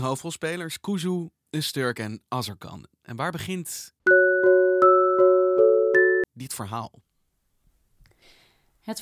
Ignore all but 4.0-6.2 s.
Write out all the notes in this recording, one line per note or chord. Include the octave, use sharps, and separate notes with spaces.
F#4 C#5 F#6
F#4 C#5
F#4 C#5 E6
F#4 C#5
F#4 A4 C#5
F#4 A4 C#5 A6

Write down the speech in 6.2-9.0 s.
dit verhaal? Het